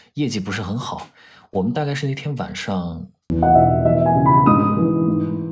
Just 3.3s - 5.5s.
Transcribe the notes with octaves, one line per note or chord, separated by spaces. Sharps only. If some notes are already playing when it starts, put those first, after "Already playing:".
Already playing: E2
F#5
B2 E5
E3 E5
G#5
C#3
B5
G#2 D#6
E3
G#2